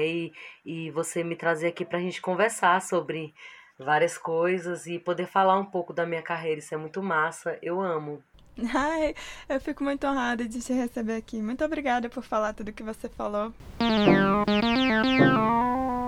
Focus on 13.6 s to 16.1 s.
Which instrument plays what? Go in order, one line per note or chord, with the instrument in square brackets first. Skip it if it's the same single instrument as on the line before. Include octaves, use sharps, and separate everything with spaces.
[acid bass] A#3
A3
G#3
[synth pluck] D#3 F#3 B3 D4 F4 [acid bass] G3
[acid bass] G#3
G#3
A#3
C4
A3
C4
[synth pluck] C3 D#3 G#3 C#4 F4
[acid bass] A3
A#3
B3
C4
B3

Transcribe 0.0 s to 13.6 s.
E, e você me trazer aqui para a gente conversar sobre várias coisas e poder falar um pouco da minha carreira. Isso é muito massa. Eu amo. Ai, eu fico muito honrada de te receber aqui. Muito obrigada por falar tudo que você falou.